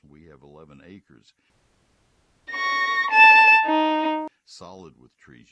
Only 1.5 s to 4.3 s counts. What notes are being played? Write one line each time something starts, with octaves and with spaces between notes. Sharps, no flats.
C#6 A#6
A5 E7
D#4